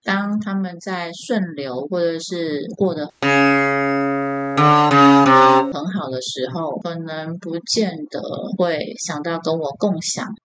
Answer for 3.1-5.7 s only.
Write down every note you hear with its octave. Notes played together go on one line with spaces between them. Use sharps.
C#3
D3
C#3
C3